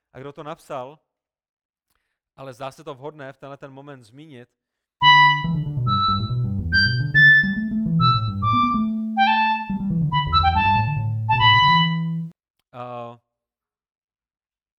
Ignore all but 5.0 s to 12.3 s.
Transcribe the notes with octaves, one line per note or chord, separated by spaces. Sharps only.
D3 B5
E3
D3
D3
B2
G2 E6
G2
A2
B2
G2
E2
G2 G6
B2
D3
D3 A6
G3
A3
A3
E3
B2 E6
A2
G2
A2 D6
B3
B3
A3
G5
A5
G3
G3
E3
D3
D3 B5
E2
E6
E2 G5
G2 A5
G2
A2
D3
A2
B2 A5
A2 B5
B2
D3
E3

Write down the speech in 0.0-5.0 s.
a kdo to napsal, ale zdá se to vhodné v tenhle ten moment zmínit.